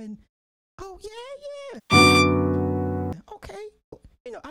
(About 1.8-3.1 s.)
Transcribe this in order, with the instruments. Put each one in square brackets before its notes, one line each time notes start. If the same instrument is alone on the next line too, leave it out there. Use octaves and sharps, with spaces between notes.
[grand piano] F#2 D3 F#3 B3 F#4 [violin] D6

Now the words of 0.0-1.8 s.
and oh yeah,